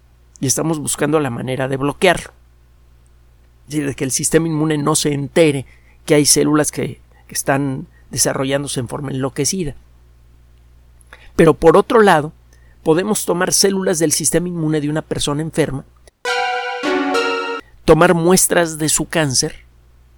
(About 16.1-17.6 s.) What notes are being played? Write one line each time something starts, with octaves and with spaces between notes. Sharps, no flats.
B4 F#5 G5 F6
C#4 D4 F#4
A#4 E6 F6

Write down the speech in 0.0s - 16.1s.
y estamos buscando la manera de bloquearlo. de que el sistema inmune no se entere que hay células que, están desarrollándose en forma enloquecida. Pero por otro lado, podemos tomar células del sistema inmune de una persona enferma,